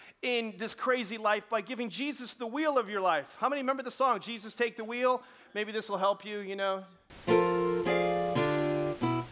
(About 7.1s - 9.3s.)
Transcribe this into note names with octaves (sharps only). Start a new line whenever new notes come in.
F3 F4 F#4 A4 A#4
F3 G#4 D5 F5
D3 D4 F4 G4
B2 E4